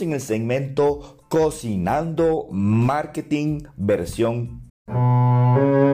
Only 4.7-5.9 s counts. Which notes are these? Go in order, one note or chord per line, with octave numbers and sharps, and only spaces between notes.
B2
C#3